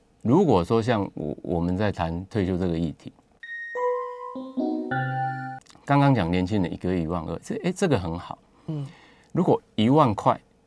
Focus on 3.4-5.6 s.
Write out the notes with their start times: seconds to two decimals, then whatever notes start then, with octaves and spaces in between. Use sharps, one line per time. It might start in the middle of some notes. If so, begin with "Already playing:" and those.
3.43 A#6
3.75 B4 B5 C6
4.35 C4
4.57 B3 C4 D#4 F#4
4.91 C3 C4 G5 F6 F#6 A6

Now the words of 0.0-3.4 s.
如果说像我我们在谈退休这个议题，